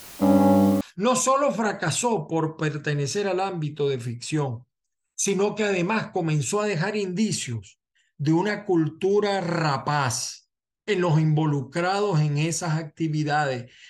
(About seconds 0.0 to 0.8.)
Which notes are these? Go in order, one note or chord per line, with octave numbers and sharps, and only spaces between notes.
G2 C#4